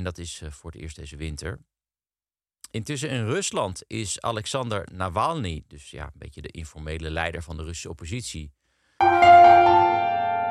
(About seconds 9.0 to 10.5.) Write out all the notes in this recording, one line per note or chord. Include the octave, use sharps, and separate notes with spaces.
F4 G5
F5
G5
A5